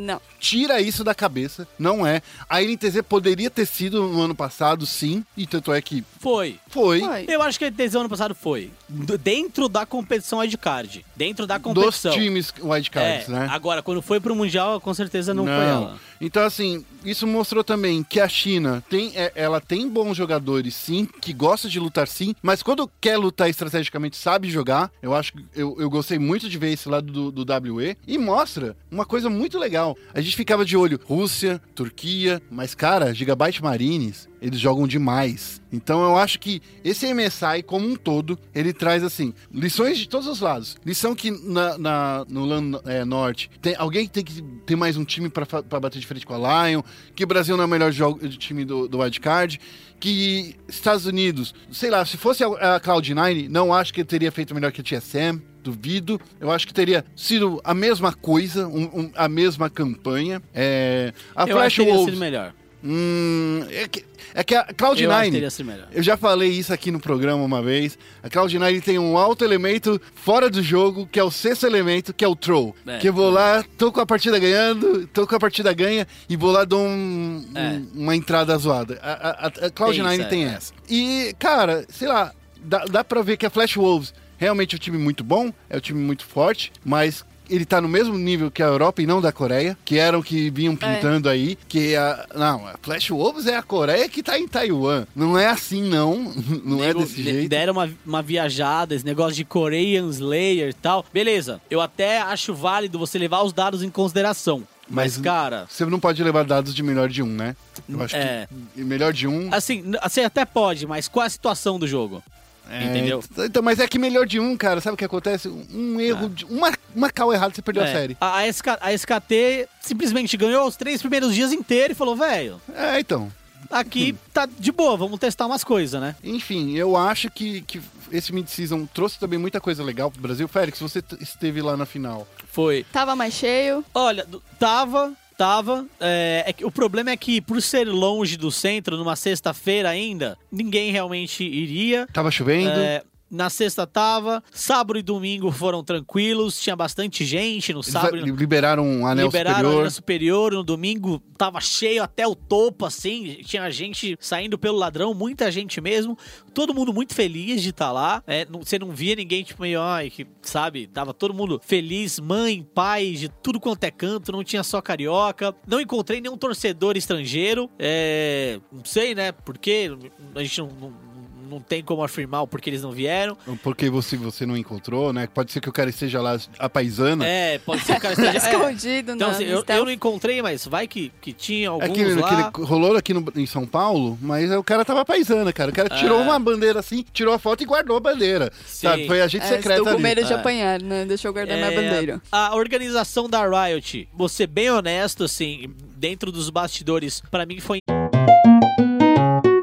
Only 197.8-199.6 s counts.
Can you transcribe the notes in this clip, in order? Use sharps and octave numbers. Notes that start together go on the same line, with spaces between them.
E2
C3
F5
A#3
G5
B3
D#4
C#3
F#4